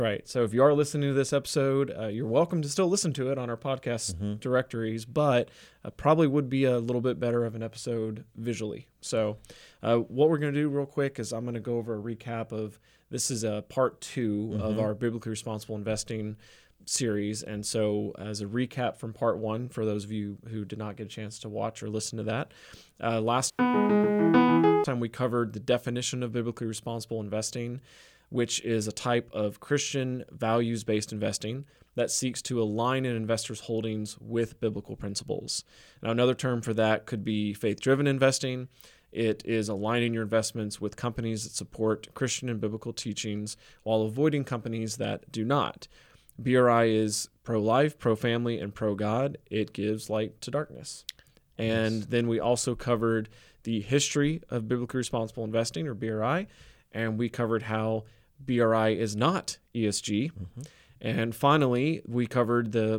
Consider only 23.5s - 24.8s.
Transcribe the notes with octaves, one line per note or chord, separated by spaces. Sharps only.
B3
G#3
G#3
G#3
E3
B3
E3
G#4